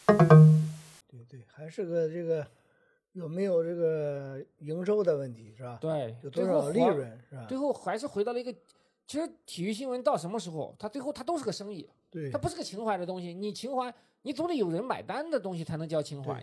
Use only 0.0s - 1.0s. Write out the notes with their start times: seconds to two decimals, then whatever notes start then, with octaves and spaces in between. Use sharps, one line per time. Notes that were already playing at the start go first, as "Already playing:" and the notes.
0.09 G#3
0.20 E3
0.31 D#3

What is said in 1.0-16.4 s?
对对，还是个这个有没有这个营收的问题是吧？对，有多少利润是吧？最后还是回到了一个，其实体育新闻到什么时候，它最后它都是个生意，对它不是个情怀的东西。你情怀，你总得有人买单的东西才能叫情怀。